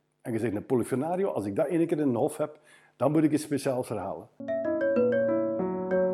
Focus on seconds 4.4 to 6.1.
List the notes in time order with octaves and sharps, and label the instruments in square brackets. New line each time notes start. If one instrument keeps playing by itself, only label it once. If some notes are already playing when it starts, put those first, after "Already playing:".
Already playing: [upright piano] A#2 C#4
[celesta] E5
[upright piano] E4 [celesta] D#5
[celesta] C#5
[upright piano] A#2 [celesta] B4
[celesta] C#5
[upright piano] E4
F#3
[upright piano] F#3 [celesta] C#5